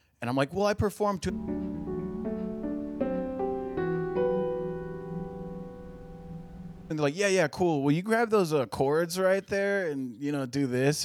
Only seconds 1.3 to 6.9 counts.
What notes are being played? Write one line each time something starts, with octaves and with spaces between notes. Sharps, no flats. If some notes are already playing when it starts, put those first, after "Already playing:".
Already playing: D2 F#3 G3 A3
F#3 D4
E3
F#4
F#3
F#3 A3
D4
F#3 C4
G4
E3 F#4
F#3 B4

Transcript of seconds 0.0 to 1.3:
And I'm like, well, I perform too.